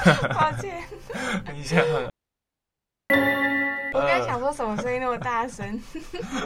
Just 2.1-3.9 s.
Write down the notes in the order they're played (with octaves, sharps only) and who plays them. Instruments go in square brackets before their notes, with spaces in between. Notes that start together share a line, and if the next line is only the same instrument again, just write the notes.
[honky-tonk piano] C#4 A6 [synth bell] B6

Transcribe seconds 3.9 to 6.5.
我刚才想说什么声音那么大声？